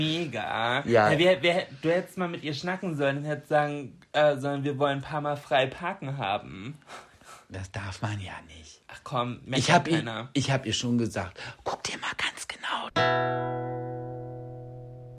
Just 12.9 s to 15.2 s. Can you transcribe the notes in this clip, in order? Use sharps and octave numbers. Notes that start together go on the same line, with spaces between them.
B2 E4